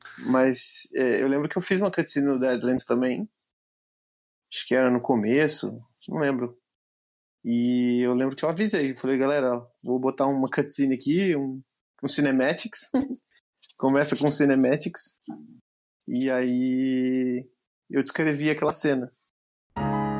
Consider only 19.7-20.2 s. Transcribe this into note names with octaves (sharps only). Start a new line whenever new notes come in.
C#2 C#3 G#3 D#4 A#5
B5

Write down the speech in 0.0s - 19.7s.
Mas é, eu lembro que eu fiz uma cutscene no Deadlands também. Acho que era no começo, não lembro. E eu lembro que eu avisei, falei, galera, vou botar uma cutscene aqui, um, um cinematics. Começa com cinematics. E aí eu descrevi aquela cena.